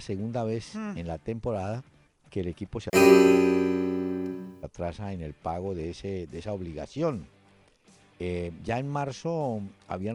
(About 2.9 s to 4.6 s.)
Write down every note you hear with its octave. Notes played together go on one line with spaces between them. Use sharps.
F#2 D4 E4 G4 D#6